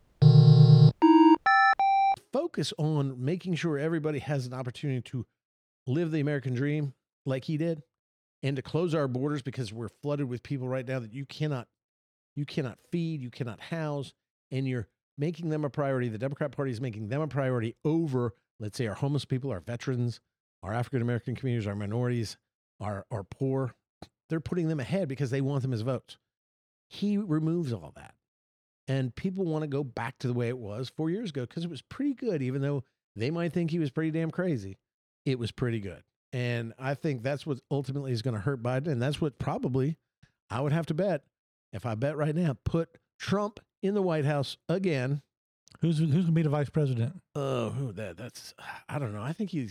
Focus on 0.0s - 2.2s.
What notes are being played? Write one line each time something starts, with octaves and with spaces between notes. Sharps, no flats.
B2 D3 D#3
D#4 E4 A#5
G5 E6 A6
G5